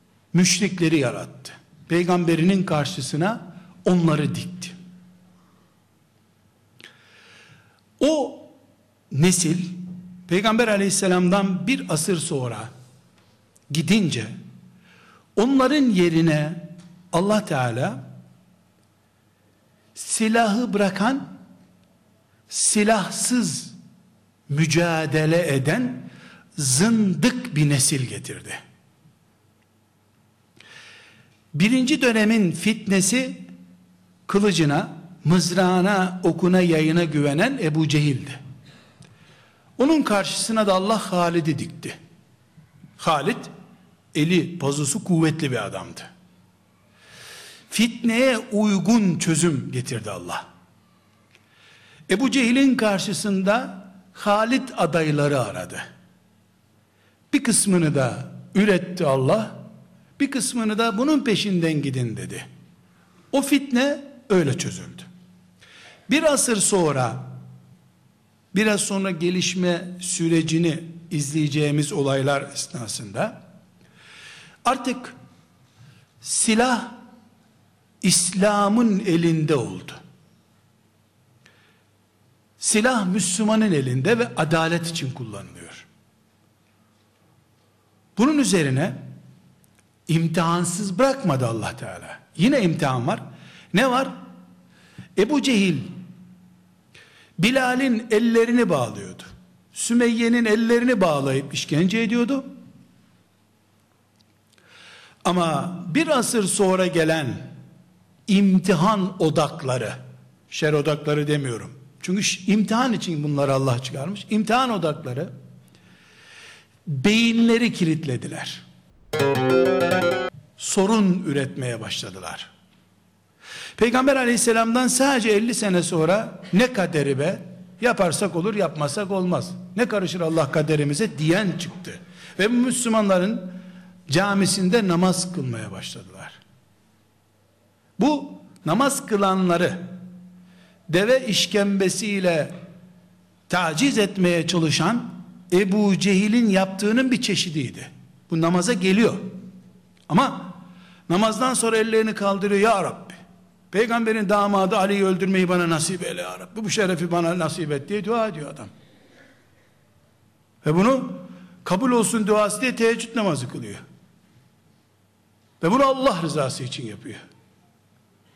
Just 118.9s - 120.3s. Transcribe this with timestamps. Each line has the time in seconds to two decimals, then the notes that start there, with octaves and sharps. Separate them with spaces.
119.13 D#3
119.19 C#3
119.35 C3
119.50 F3
119.65 F#3
119.80 F3
119.91 F#3
120.02 F3
120.11 F#3